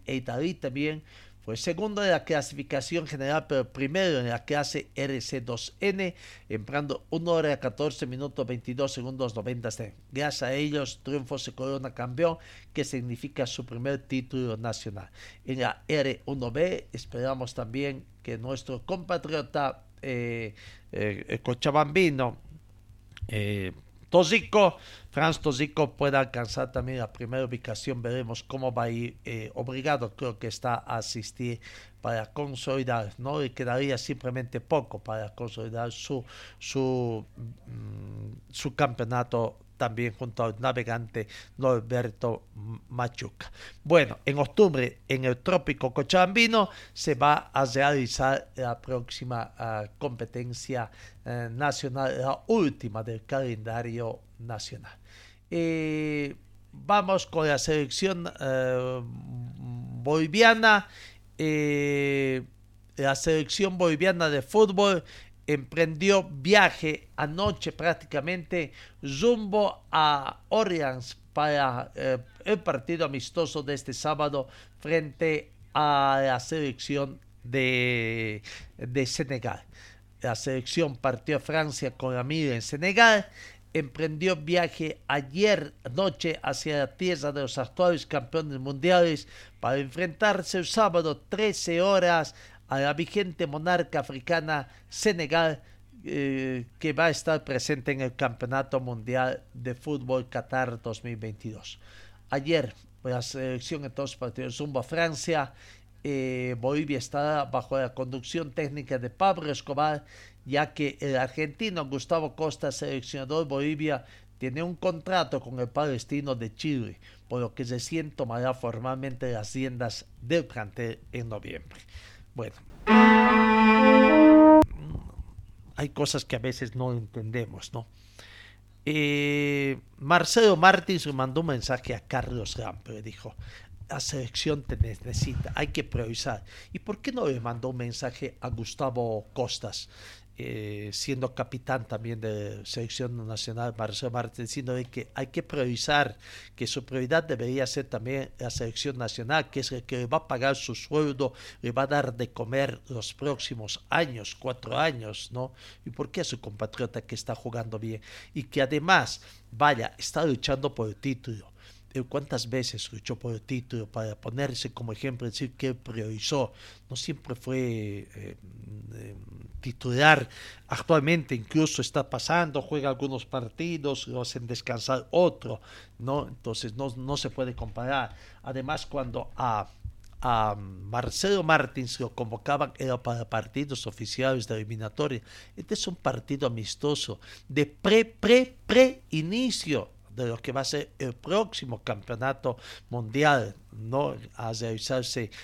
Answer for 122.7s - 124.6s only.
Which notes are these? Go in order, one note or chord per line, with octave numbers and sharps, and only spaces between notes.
A3 B3
A3
C4
D#4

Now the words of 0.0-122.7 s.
Eidari también fue segundo en la clasificación general, pero primero en la clase RC2N, empleando 1 hora 14 minutos 22 segundos 90 Gracias a ellos, Triunfo se corona campeón, que significa su primer título nacional. En la R1B esperamos también que nuestro compatriota eh, eh, Cochabambino eh, Tosico, Franz Tosico puede alcanzar también la primera ubicación, veremos cómo va a ir eh, obligado, creo que está a asistir para consolidar, no le quedaría simplemente poco para consolidar su, su, mm, su campeonato también junto al navegante Norberto Machuca. Bueno, en octubre en el trópico cochabambino se va a realizar la próxima ah, competencia eh, nacional, la última del calendario nacional. Eh, vamos con la selección eh, boliviana. la selección boliviana de fútbol emprendió viaje anoche prácticamente rumbo a Orleans para eh, el partido amistoso de este sábado frente a la selección de, de Senegal. La selección partió a Francia con la mira en Senegal emprendió viaje ayer noche hacia la tierra de los actuales campeones mundiales para enfrentarse el sábado 13 horas a la vigente monarca africana Senegal eh, que va a estar presente en el Campeonato Mundial de Fútbol Qatar 2022. Ayer la selección en todos los partidos zumba Francia eh, Bolivia está bajo la conducción técnica de Pablo Escobar, ya que el argentino Gustavo Costa, seleccionador Bolivia, tiene un contrato con el palestino de Chile, por lo que recién tomará formalmente las riendas del plantel en noviembre. Bueno,